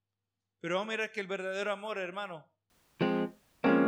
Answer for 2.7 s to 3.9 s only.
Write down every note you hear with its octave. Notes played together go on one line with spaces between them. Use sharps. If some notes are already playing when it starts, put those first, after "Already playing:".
F3 G#3 C4
F3 G#3 A#3 C4 C#4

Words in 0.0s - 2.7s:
Pero vamos a mirar que el verdadero amor, hermano,